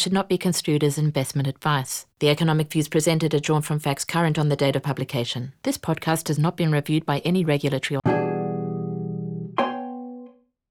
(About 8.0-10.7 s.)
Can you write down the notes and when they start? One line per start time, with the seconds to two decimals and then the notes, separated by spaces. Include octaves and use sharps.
8.06 B2 E3 G3 D4 F#4 G#4
9.58 B3 C#5 G5 G#5 C6